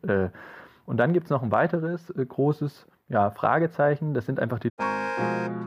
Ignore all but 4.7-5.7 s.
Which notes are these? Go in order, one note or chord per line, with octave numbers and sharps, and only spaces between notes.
G#1 A#4 C5 G#5 A#5 C#6
B2 F3 G#3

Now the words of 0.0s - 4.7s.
Äh, und dann gibt es noch ein weiteres äh, großes ja, Fragezeichen, das sind einfach die